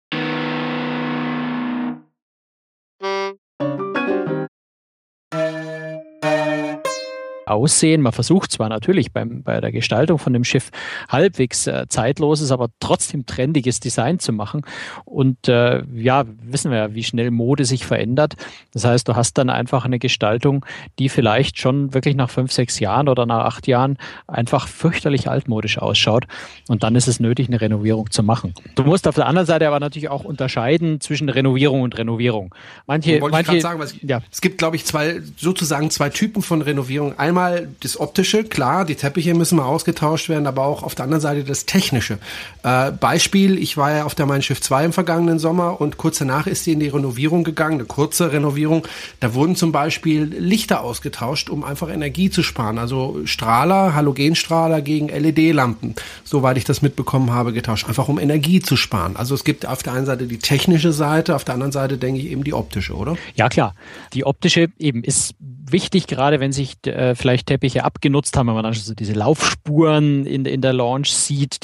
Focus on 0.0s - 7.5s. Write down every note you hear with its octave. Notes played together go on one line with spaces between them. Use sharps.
D#3 B3
G3
C#3 D4 C#5
G3 D6
B3 C#4 C#6 F6 G#6 D#7
G3 D4 F#4 G4 C5
D#3 G3 C4
D#3
D3
C5